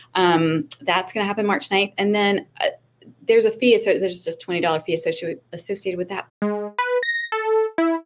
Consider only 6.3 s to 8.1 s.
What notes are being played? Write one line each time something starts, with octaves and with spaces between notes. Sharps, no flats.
G#3
B4
A#6
A4
E4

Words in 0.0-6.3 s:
um, that's going to happen March 9th. And then uh, there's a fee, so there's just $20 fee associated, associated with that.